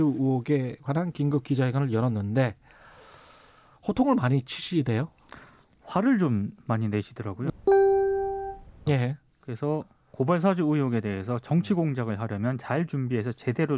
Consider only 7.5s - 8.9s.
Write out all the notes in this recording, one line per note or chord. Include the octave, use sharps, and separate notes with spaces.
G4 G5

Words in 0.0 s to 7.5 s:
의혹에 관한 긴급 기자회견을 열었는데 호통을 많이 치시대요. 화를 좀 많이 내시더라고요.